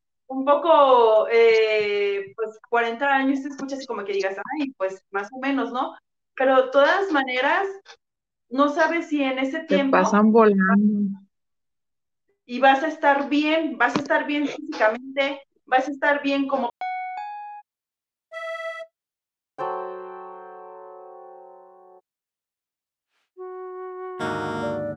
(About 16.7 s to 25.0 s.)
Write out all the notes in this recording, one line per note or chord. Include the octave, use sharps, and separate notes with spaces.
F#5
G#5
E5
F#3 A4 C5 G5
F#4
D#2 G#2 D3 A#3 D#5
D5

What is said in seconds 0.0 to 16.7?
un poco, eh, pues 40 años se escucha así como que digas, ay, pues más o menos, ¿no? Pero de todas maneras, no sabes si en ese tiempo... Te pasan volando. Y vas a estar bien, vas a estar bien físicamente, vas a estar bien como